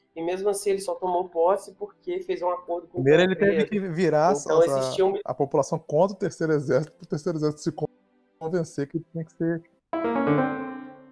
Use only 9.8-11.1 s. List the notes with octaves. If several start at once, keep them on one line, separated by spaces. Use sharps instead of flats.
E4
A#3
C#4
D3
C4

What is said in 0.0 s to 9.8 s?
E mesmo assim ele só tomou posse porque fez um acordo com Primeiro o Primeiro ele teve que virar então, a, um... a população contra o Terceiro Exército, para o Terceiro Exército se convencer que tinha que ser